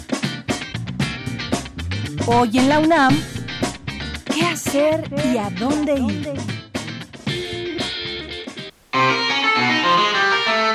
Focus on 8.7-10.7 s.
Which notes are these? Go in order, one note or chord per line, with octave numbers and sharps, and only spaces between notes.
C3
A#4
C#4
A4
B2
D#4
F3
G#3
G3
A#4
A3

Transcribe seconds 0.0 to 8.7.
Hoy en la UNAM, ¿qué hacer y a dónde ir?